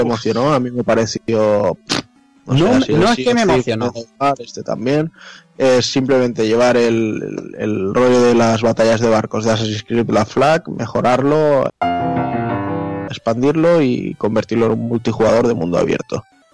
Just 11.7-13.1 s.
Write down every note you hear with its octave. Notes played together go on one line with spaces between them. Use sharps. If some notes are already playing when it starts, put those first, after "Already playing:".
F2 F5
C3 E3
C2
A#2
G2
E3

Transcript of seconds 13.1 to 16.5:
expandirlo y convertirlo en un multijugador de mundo abierto.